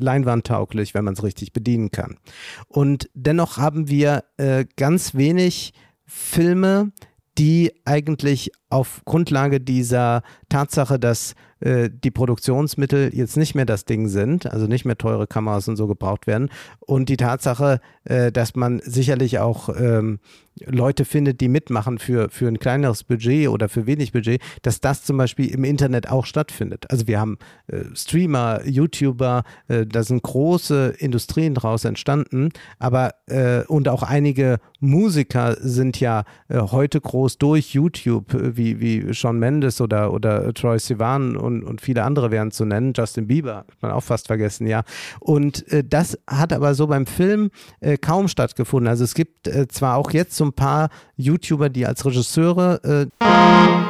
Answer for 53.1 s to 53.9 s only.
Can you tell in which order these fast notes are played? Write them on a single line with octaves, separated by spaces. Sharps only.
A#3 G#3 F3